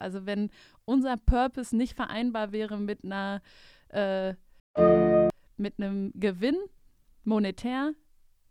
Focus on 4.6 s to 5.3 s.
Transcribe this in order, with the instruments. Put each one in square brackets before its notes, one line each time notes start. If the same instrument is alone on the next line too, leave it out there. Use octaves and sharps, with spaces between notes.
[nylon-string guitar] D2 D3 F3 A3 [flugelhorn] D#5